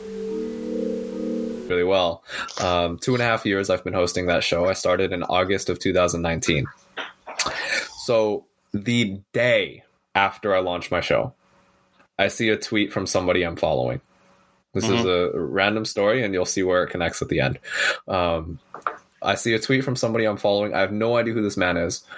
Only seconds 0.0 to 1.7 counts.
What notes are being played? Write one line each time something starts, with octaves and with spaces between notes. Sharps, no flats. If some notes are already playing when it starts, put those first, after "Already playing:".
Already playing: G3 G4 A4
G4 A4
A#3 D#4
A4 B4
G3 A#4 C5
A#3 D#4 G4
B3 F#4